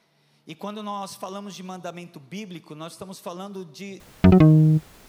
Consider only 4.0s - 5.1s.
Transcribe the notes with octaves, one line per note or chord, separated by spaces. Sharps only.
F#2
F#3
D#3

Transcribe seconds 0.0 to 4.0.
E quando nós falamos de mandamento bíblico, nós estamos falando de,